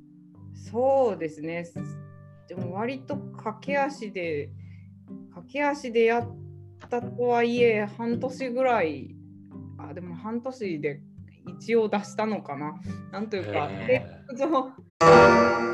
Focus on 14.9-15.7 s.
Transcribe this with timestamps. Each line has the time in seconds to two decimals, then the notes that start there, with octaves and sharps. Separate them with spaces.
15.01 E3
15.07 G2
15.12 A#2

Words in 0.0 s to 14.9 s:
そうですね。でも割と駆け足で駆け足でやったとはいえ半年ぐらいあでも半年で一応出したのかな。なんというか性へ格上